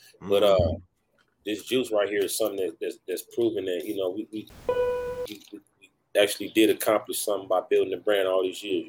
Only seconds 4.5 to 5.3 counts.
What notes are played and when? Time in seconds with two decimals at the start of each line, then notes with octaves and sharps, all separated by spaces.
4.69 B4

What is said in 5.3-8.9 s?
we, we, actually did accomplish something by building the brand all these years.